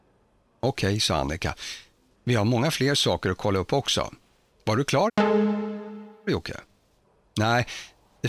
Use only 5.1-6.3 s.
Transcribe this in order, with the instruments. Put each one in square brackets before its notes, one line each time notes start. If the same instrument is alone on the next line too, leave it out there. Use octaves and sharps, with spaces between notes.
[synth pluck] G#3 A4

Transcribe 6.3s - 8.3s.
Jocke? Nej, det